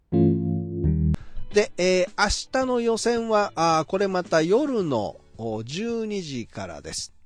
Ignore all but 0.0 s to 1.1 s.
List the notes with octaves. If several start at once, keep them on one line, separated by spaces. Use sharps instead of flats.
G2 E3 A3 C#4 F4
D#2 D#3 G3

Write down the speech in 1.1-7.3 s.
で、えー、明日の予選は、あこれまた夜の12時からです。